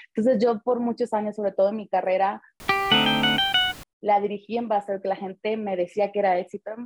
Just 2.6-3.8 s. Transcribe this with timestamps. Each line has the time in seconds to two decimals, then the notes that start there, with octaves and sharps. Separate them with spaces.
2.69 G4
2.91 D3 A3 C4 D#4 F#5
3.06 G5
3.23 F#5
3.38 G5
3.54 F#5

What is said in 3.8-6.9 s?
la dirigí en base a lo que la gente me decía que era éxito, en